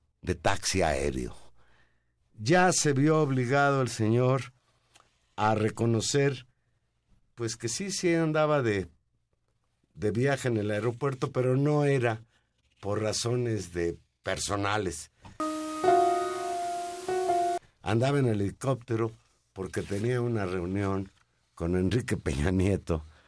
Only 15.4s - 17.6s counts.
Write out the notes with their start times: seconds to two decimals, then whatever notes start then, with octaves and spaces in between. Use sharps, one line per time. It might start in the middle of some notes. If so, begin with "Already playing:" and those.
Already playing: D#4
15.84 F#4
15.88 F4
17.08 F#4
17.28 F4